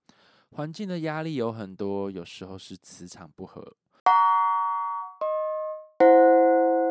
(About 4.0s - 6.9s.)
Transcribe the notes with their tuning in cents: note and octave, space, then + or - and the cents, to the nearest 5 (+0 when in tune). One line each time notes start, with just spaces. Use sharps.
F#5 +0 A#5 +0 C#6 +35
D#5 +0 C6 +45
E4 +0 C5 +0 F#5 -15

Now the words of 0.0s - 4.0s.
环境的压力有很多，有时候是磁场不合，